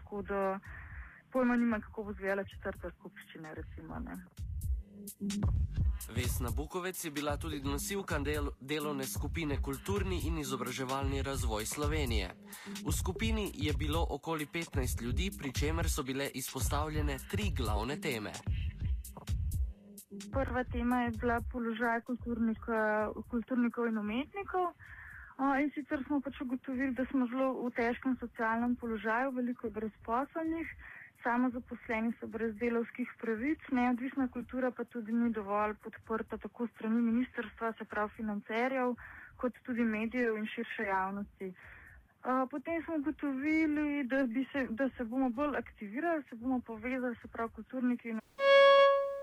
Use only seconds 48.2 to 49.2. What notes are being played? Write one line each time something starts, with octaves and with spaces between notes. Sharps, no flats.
C#5